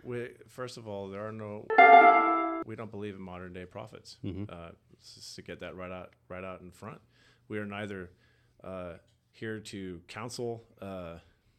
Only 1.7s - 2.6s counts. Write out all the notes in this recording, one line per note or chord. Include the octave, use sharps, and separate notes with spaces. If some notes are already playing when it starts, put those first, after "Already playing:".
Already playing: A4
G4 F5
F5
E4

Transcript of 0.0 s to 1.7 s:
We first of all, there are no.